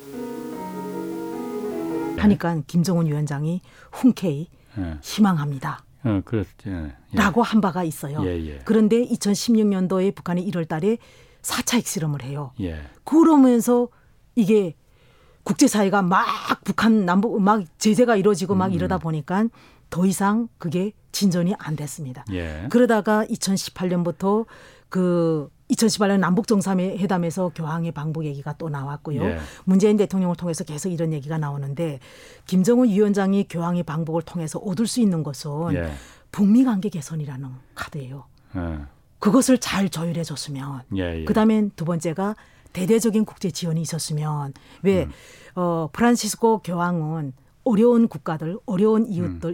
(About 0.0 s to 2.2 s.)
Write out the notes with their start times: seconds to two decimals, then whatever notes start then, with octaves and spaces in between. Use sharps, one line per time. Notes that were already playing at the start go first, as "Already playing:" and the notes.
Already playing: C#3
0.13 A#3 B3
0.32 D#3
0.52 F#3 D#4
0.73 C#3
0.92 E4 A#4
1.12 A#3
1.32 B3 G#4
1.52 G#3
1.64 F#4
1.71 E3 E4
1.81 D#4
1.91 C#3 A#4
2.01 G#4